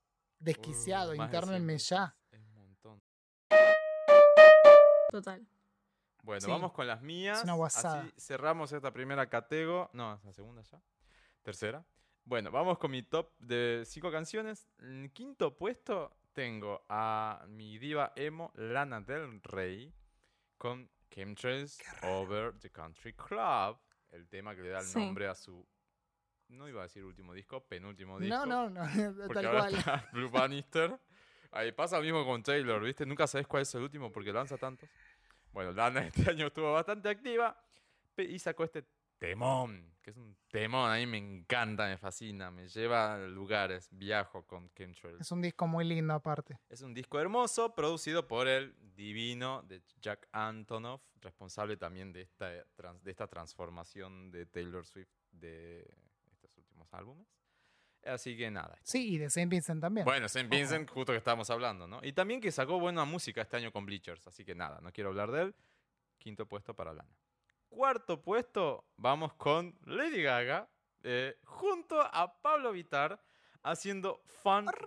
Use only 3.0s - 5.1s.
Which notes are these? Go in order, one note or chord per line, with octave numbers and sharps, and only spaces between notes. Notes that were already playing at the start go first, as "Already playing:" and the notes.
D#5
D5
D#5
D5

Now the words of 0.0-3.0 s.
Desquiciado, Uh, internenme 100 ya. Es un montón.